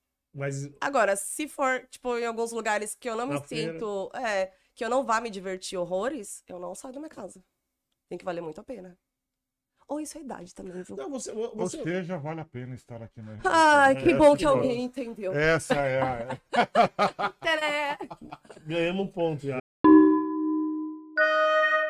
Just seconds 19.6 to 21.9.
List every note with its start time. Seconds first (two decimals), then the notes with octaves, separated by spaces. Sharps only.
19.84 D#4
21.17 D#5 F#6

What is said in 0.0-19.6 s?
Mas Agora, se for, tipo, em alguns lugares que eu não me Na feira. sinto. É, que eu não vá me divertir horrores, eu não saio da minha casa. Tem que valer muito a pena. Ou isso é idade também, viu? não, você, Ou você, seja, vale a pena estar aqui na Ai, que É, bom que que bom. alguém entendeu. Essa é a. Ganhamos um ponto já.